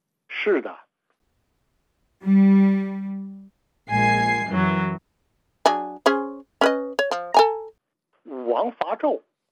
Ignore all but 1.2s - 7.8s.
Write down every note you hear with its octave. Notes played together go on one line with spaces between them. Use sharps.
G3
A#1 G#3 G#5 C7
F#2 E3 F#3
F#3 D4 G#4
C#4 G#4 C5
C#4 B4 D#5
C#5
F3
A4 G#5 A#5